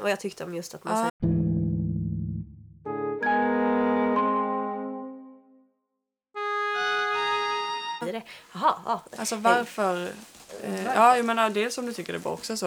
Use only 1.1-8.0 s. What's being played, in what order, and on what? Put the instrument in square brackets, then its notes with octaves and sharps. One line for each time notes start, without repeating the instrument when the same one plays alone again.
[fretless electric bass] D2 G#2 E3
[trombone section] A2 D3 G#4
[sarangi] G#3 [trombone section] B3 A#4 [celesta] G#5 G#6
[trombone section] C4 [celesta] C6
[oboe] G#4
[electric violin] F#5
A#5